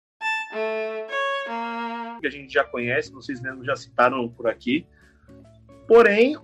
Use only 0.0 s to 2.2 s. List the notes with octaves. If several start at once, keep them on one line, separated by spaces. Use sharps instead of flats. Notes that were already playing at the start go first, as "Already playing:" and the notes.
A5
A3
C#5
A#3